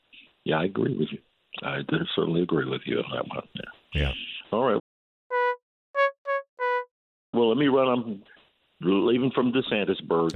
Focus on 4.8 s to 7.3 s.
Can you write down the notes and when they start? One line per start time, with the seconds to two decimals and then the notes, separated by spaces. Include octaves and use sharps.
5.31 B4
5.96 C#5
6.28 C#5
6.60 B4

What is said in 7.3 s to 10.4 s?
Well, let me run. I'm leaving from DeSantisburg.